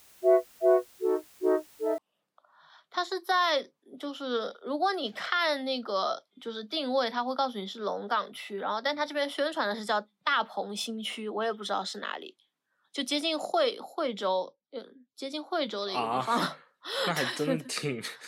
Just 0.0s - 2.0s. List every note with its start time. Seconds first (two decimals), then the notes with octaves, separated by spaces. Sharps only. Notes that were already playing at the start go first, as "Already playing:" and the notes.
0.21 F#4 B4 E5
0.61 F#4 B4 E5
1.00 D#4 F#4 A4
1.40 D#4 F#4 A4
1.78 D#4 A4 E5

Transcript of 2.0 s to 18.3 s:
它是在就是如果你看那个就是定位，它会告诉你是龙岗区，然后但它这边宣传的是叫大鹏新区，我也不知道是哪里，就接近惠惠州，嗯，接近惠州的一个地方。啊，那还真的挺